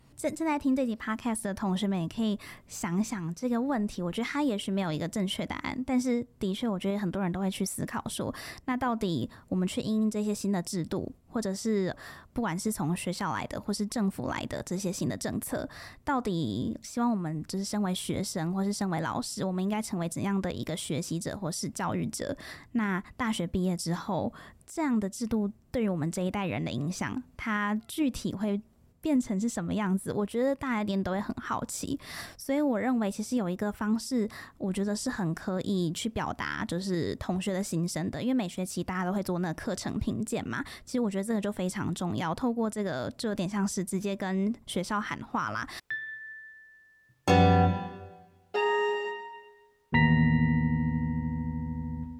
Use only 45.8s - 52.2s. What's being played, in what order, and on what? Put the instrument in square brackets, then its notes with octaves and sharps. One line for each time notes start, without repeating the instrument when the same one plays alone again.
[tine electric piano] A6
[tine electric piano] F#2 F3 [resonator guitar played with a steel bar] G3 B3
[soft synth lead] G#4 [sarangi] A#5
[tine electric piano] A1 D#2 B3 A#5 B6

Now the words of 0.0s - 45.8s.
正正在听这集 podcast 的同学们也可以想想这个问题。我觉得他也许没有一个正确答案，但是的确，我觉得很多人都会去思考说，那到底我们去应应这些新的制度，或者是不管是从学校来的，或是政府来的这些新的政策，到底希望我们就是身为学生，或是身为老师，我们应该成为怎样的一个学习者，或是教育者？那大学毕业之后，这样的制度对于我们这一代人的影响，它具体会变成是什么样子？我觉得大家一定都会很好奇，所以我认为其实有一个方式，我觉得是很可以去表达，就是同学的心声的。因为每学期大家都会做那个课程评鉴嘛，其实我觉得这个就非常重要。透过这个，就有点像是直接跟学校喊话啦。